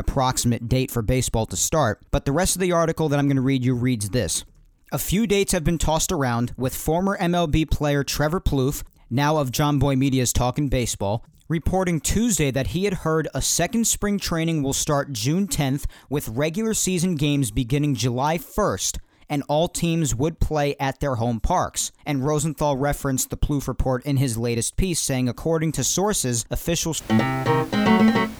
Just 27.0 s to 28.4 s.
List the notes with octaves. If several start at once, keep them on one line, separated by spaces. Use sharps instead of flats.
A2
C3
C3 D#3
G#3 C4
F#3 A3
A3
C4
F#3 A3